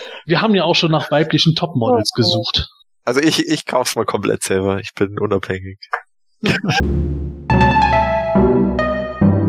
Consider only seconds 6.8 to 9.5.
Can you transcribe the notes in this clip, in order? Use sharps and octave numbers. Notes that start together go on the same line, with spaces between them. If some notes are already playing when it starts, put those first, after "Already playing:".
Already playing: D2 C#3 F3 A#3 D4
C#2 B2 F#3 A5
A5
A5
G#5
E5
C2 B2 G3
D#5
G2 E3 G3